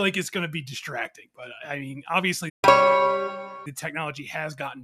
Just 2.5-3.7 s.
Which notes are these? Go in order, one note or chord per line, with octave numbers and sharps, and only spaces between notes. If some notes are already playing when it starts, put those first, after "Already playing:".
G3 C#5